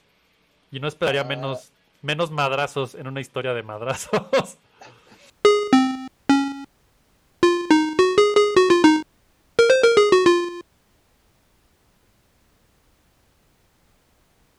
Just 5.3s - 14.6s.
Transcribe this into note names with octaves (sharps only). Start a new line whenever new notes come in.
G#4
C4
C#4
F4
D#4
F#4
G#4
G#4
F#4
F4
D#4
A#4
C5
A#4
G#4
F#4
F4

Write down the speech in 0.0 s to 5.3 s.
Y no esperaría Ah. menos, menos madrazos en una historia de madrazos.